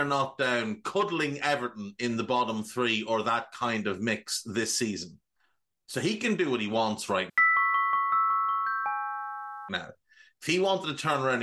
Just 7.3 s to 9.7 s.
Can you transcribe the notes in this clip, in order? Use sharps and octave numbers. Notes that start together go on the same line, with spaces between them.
E6 B6
C#6
C#6
C#6
E6
C#6
C#6
G6
G#5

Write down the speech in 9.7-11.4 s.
now. If he wanted to turn around